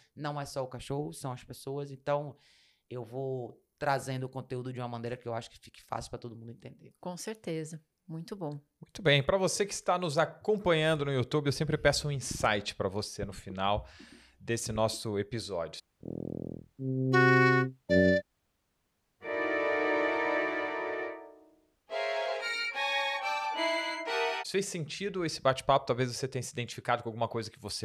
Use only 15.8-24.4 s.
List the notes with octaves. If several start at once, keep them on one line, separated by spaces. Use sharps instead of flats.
E1
C3
F#4
F#2 D5
D#4 E4 F#4 A4 A#4 D5
G#4 A#4 C5 C#5 E5 F5
F6 A#6 C#7 D7
C#5 G#5 A5 C#6 A#6
D5 G5 A5 D6 E6
D#4 E4 F#6 C7
G4 A#4 E5 F#5 A5 D#6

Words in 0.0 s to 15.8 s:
Não é só o cachorro, são as pessoas, então eu vou trazendo o conteúdo de uma maneira que eu acho que fique fácil para todo mundo entender. Com certeza. Muito bom. Muito bem. Para você que está nos acompanhando no YouTube, eu sempre peço um insight para você no final desse nosso episódio.